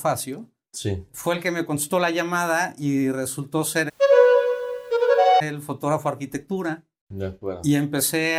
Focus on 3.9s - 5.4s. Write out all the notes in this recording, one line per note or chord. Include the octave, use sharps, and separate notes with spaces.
C#5
B4
A#4
B4
C#5
F#5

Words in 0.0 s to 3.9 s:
Facio, sí. fue el que me contestó la llamada y resultó ser